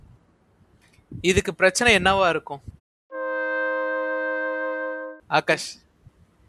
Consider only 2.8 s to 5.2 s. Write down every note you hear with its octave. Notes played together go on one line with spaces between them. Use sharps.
D#4 C5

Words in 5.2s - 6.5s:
ஆகாஷ்?